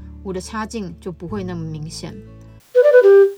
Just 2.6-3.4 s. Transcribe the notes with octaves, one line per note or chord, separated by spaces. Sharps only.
B4
D5
B4
G4